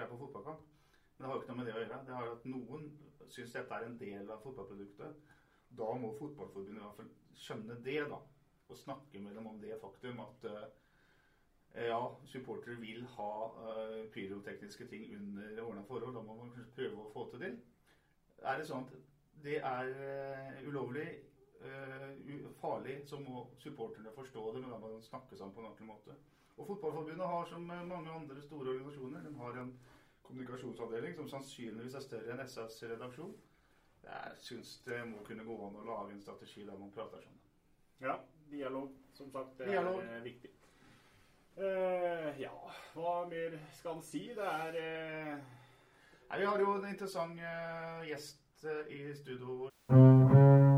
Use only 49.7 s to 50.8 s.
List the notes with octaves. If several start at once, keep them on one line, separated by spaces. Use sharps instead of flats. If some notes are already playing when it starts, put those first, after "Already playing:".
C3
C#3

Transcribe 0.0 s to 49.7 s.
jeg er på fotballkamp. Men det har jo ikke noe med det å gjøre. Det har at noen syns dette er en del av fotballproduktet. Da må Fotballforbundet i hvert fall skjønne det, da. Og snakke med dem om det faktum at uh, ja, supportere vil ha pyrotekniske ting under ordna forhold. Da må man prøve å få til det. Er det sånn at det er ulovlig uh, farlig, så må supporterne forstå det, men da må de snakke sammen på en ordentlig måte. Og Fotballforbundet har, som mange andre store organisasjoner, de har en kommunikasjonsavdeling som sannsynligvis er større enn SAs redaksjon. Jeg syns det må kunne gå an å lage en strategi der man prater sånn. Ja, dialog, som sagt, det dialog. er viktig. Uh, ja, hva mer skal en si? Det er uh... Nei, Vi har jo en interessant uh, gjest i studio